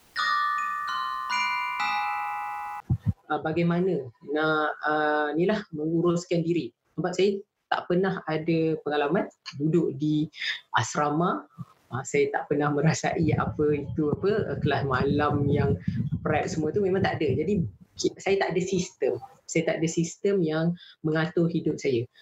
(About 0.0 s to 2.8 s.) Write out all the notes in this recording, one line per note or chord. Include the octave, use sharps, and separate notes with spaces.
D6 D#6 F6 F#6 A6 A#6
D#7
C6 F6 F#6
B5 F#6 C7 D7 F7
G#5 D#6 E6 F#6 B6 E7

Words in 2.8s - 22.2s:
uh, bagaimana nak uh, lah menguruskan diri. Sebab saya tak pernah ada pengalaman duduk di asrama uh, saya tak pernah merasai apa itu apa uh, kelas malam yang prep semua tu memang tak ada. Jadi saya tak ada sistem. Saya tak ada sistem yang mengatur hidup saya.